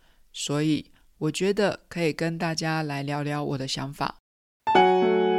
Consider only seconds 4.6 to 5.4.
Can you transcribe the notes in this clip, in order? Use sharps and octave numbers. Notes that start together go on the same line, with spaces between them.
A5
F#3 F#5 G#5
A3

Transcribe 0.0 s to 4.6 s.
所以我觉得可以跟大家来聊聊我的想法。